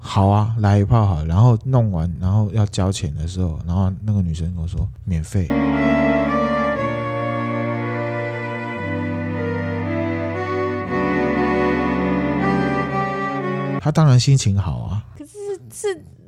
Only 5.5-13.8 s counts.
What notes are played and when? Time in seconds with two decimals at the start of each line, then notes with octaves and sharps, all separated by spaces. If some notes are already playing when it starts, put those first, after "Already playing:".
Already playing: D2 D3 A#3 C#4
5.75 E5
6.25 D5
6.77 A#2 A#3 D4 C#5
7.79 B4
8.81 G2 E3 B3 D4
9.32 A#4
9.83 E4
10.34 F#4
10.85 D2 C#3 F#3 B3 D4 F#4
11.36 F#4
12.38 G4
12.89 C#3 G3 C#4 G4
13.40 F#4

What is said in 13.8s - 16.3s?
她当然心情好啊。可是是。